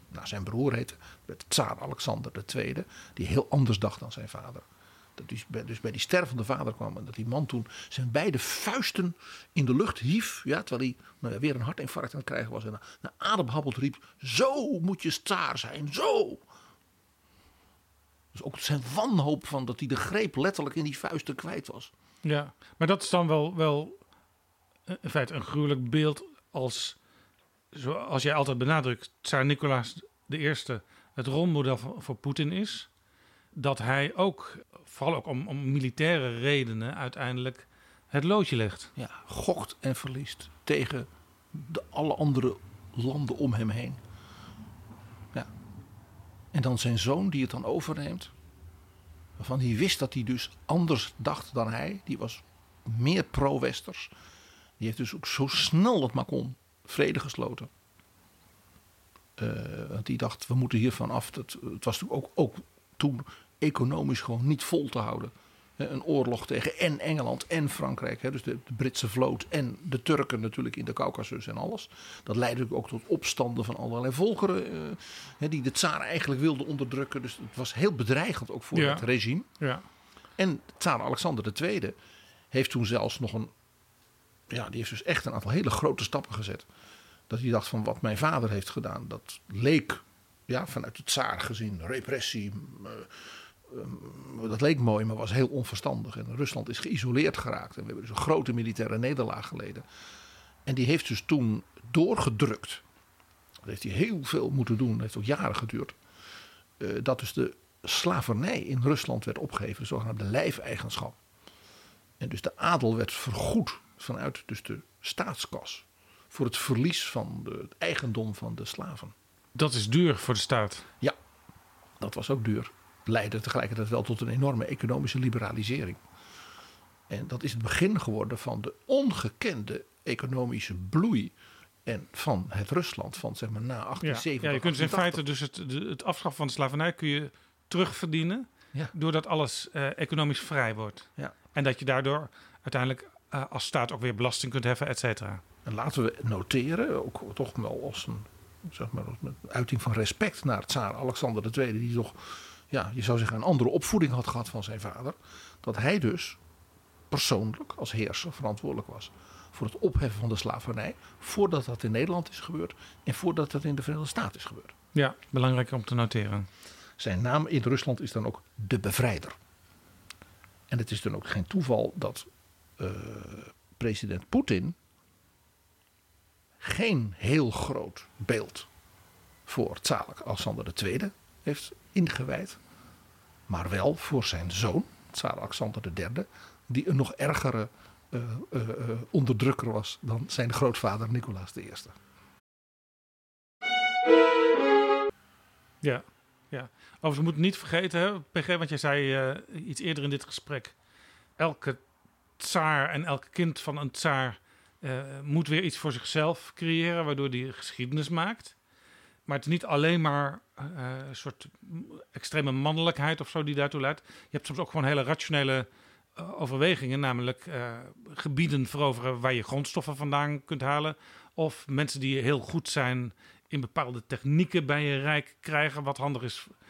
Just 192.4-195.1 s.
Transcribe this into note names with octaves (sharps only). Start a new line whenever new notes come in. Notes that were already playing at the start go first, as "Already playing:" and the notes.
F#5
E4 A#4 B4
C#4 G#4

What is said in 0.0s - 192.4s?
naar zijn broer heette, tsaar Alexander II, die heel anders dacht dan zijn vader. Dat hij bij- dus bij die stervende vader kwam en dat die man toen zijn beide vuisten in de lucht hief. Ja, terwijl hij nou ja, weer een hartinfarct aan het krijgen was. En na, na ademhappeld riep: Zo moet je tsaar zijn, zo! Dus ook zijn wanhoop van dat hij de greep letterlijk in die vuisten kwijt was. Ja, maar dat is dan wel, wel eh, in feite een gruwelijk beeld als, zoals jij altijd benadrukt, Tsaar Nicolaas I het rolmodel voor, voor Poetin is. Dat hij ook, vooral ook om, om militaire redenen, uiteindelijk het loodje legt. Ja, gokt en verliest tegen de alle andere landen om hem heen. Ja. En dan zijn zoon die het dan overneemt. Waarvan hij wist dat hij dus anders dacht dan hij. Die was meer pro-westers. Die heeft dus ook zo snel het maar kon vrede gesloten. Eh, want die dacht, we moeten hiervan af. Dat, het was natuurlijk ook, ook toen economisch gewoon niet vol te houden. Een oorlog tegen en Engeland en Frankrijk. hè, Dus de, Britse vloot en de Turken natuurlijk in de Caucasus en alles. Dat leidde natuurlijk ook tot opstanden van allerlei volkeren. eh, die de tsaar eigenlijk wilden onderdrukken. Dus het was heel bedreigend ook voor Ja. het regime. Ja. En tsaar Alexander II heeft toen zelfs nog een... Ja, die heeft dus echt een aantal hele grote stappen gezet. Dat hij dacht van wat mijn vader heeft gedaan. Dat leek ja, vanuit het tsaar gezien repressie. Eh, eh, dat leek mooi, maar was heel onverstandig. En Rusland is geïsoleerd geraakt. En we hebben dus een grote militaire nederlaag geleden. En die heeft dus toen doorgedrukt. Dat heeft hij heel veel moeten doen. Dat heeft ook jaren geduurd. eh, dat dus de slavernij in Rusland werd opgegeven. De zogenaamde lijfeigenschap. En dus de adel werd vergoed vanuit dus de staatskas. Voor het verlies van de, het eigendom van de slaven. Dat is duur voor de staat. Ja, dat was ook duur. Leidde tegelijkertijd wel tot een enorme economische liberalisering. En dat is het begin geworden van de ongekende economische bloei. En van het Rusland van zeg maar na Ja. 1870. ja, je kunt dus in 1880. feite dus het, het afschaffen van de slavernij kun je terugverdienen. Ja. Doordat alles eh, economisch vrij wordt. Ja. En dat je daardoor uiteindelijk eh, als staat ook weer belasting kunt heffen, et cetera. En laten we noteren, ook toch wel als een, zeg maar, als een uiting van respect naar tsaar Alexander II, die toch, ja, je zou zeggen, een andere opvoeding had gehad van zijn vader. Dat hij dus persoonlijk als heerser verantwoordelijk was voor het opheffen van de slavernij. Voordat dat in Nederland is gebeurd en voordat dat in de Verenigde Staten is gebeurd. Ja, belangrijk om te noteren. Zijn naam in Rusland is dan ook de bevrijder. En het is dan ook geen toeval dat eh, president Poetin geen heel groot beeld voor tsaar Alexander II heeft ingewijd. Maar wel voor zijn zoon, tsaar Alexander III, die een nog ergere eh, eh, eh, onderdrukker was dan zijn grootvader Nicolaas I.